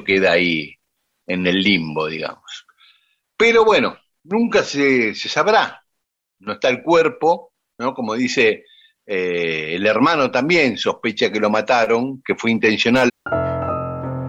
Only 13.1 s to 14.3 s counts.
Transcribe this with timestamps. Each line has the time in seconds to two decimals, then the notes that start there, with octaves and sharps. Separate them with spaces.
13.26 F6
13.32 F1 E5 E6
13.62 E6
13.68 F1 D#5 D#6
14.03 C3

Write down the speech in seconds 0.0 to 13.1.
queda ahí en el limbo, digamos. Pero bueno, nunca se, sabrá. No está el cuerpo, ¿no? Como dice eh, el hermano también, sospecha que lo mataron, que fue intencional